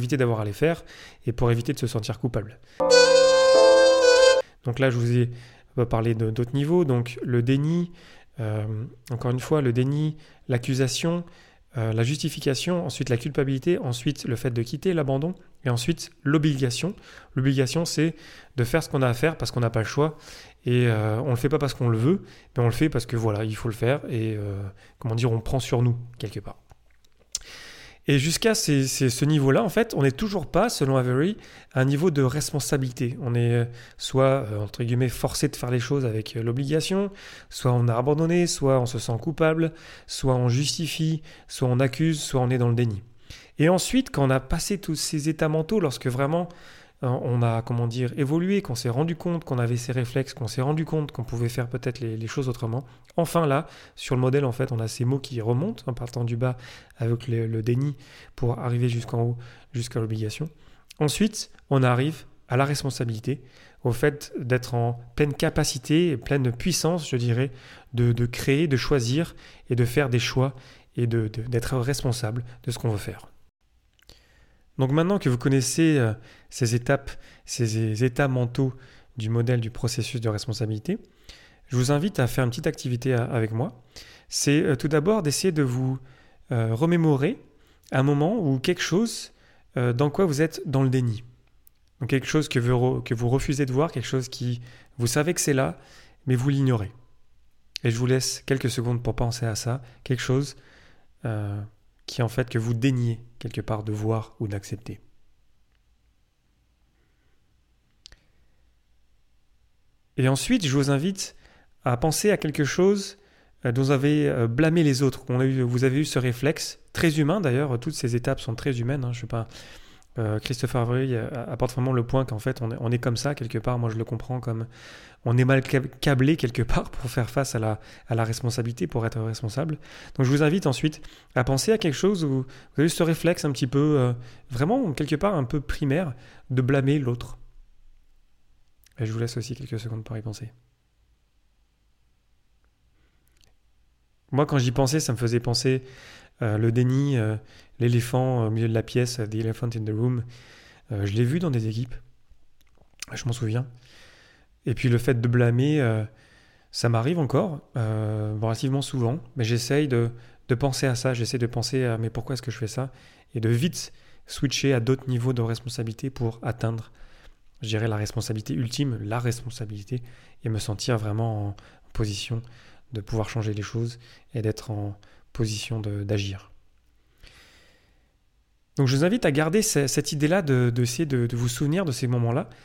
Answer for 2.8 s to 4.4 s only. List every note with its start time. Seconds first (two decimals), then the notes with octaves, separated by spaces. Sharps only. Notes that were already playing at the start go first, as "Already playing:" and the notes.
Already playing: F3 B3 D4
2.90 B4
3.05 C5
3.54 B3 E4 A4 D5
4.02 B4
4.18 C5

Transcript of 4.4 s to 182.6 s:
Donc là, je vous ai parlé d'autres niveaux, donc le déni, euh, encore une fois, le déni, l'accusation, euh, la justification, ensuite la culpabilité, ensuite le fait de quitter l'abandon, et ensuite l'obligation. L'obligation, c'est de faire ce qu'on a à faire parce qu'on n'a pas le choix, et euh, on le fait pas parce qu'on le veut, mais on le fait parce que voilà, il faut le faire, et comment dire, on prend sur nous quelque part. Et jusqu'à ce niveau-là, en fait, on n'est toujours pas, selon Avery, à un niveau de responsabilité. On est euh, soit, euh, entre guillemets, forcé de faire les choses avec euh, l'obligation, soit on a abandonné, soit on se sent coupable, soit on justifie, soit on accuse, soit on est dans le déni. Et ensuite, quand on a passé tous ces états mentaux, lorsque vraiment on a, comment dire, évolué, qu'on s'est rendu compte qu'on avait ces réflexes, qu'on s'est rendu compte qu'on pouvait faire peut-être les, choses autrement. Enfin là, sur le modèle, en fait, on a ces mots qui remontent en partant du bas avec le, déni pour arriver jusqu'en haut, jusqu'à l'obligation. Ensuite, on arrive à la responsabilité, au fait d'être en pleine capacité, pleine puissance, je dirais, de, créer, de choisir et de faire des choix et d'être responsable de ce qu'on veut faire. Donc maintenant que vous connaissez euh, ces étapes, ces états mentaux du modèle du processus de responsabilité, je vous invite à faire une petite activité euh, avec moi. C'est euh, tout d'abord d'essayer de vous remémorer un moment ou quelque chose dans quoi vous êtes dans le déni. Donc quelque chose que vous, que vous refusez de voir, quelque chose qui vous savez que c'est là, mais vous l'ignorez. Et je vous laisse quelques secondes pour penser à ça, quelque chose qui en fait que vous daignez quelque part de voir ou d'accepter. Et ensuite, je vous invite à penser à quelque chose euh, dont vous avez euh, blâmé les autres. Vous avez eu ce réflexe, très humain d'ailleurs, toutes ces étapes sont très humaines. Hein, je sais pas, euh, Christopher Avery apporte vraiment le point qu'en fait on est, comme ça quelque part, moi je le comprends comme on est mal câblé quelque part pour faire face à la, responsabilité, pour être responsable. Donc je vous invite ensuite à penser à quelque chose où vous avez ce réflexe un petit peu, euh, vraiment quelque part un peu primaire, de blâmer l'autre. Et je vous laisse aussi quelques secondes pour y penser. Moi, quand j'y pensais, ça me faisait penser euh, le déni, euh, l'éléphant au milieu de la pièce, The Elephant in the Room. Euh, je l'ai vu dans des équipes, je m'en souviens. Et puis le fait de blâmer, ça m'arrive encore, relativement souvent, mais j'essaye de, de, penser à ça, j'essaie de penser à mais pourquoi est-ce que je fais ça? Et de vite switcher à d'autres niveaux de responsabilité pour atteindre, je dirais, la responsabilité ultime, la responsabilité, et me sentir vraiment en position de pouvoir changer les choses et d'être en d'agir. Donc je vous invite à garder cette idée-là de, de, de, vous souvenir de ces moments-là,